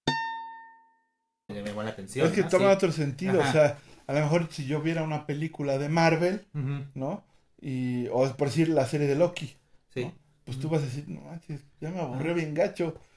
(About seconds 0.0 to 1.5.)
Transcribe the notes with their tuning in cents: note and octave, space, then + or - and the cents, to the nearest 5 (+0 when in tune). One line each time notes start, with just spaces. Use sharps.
A#5 -45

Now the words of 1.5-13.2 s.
me, me llamó la atención. Es que ¿no? toma Sí. otro sentido, Ajá. o sea, a lo mejor si yo viera una película de Marvel, ¿no? Y, o por decir la serie de Loki, Sí. ¿no? pues tú vas a decir, no manches, ya me aburrió bien gacho,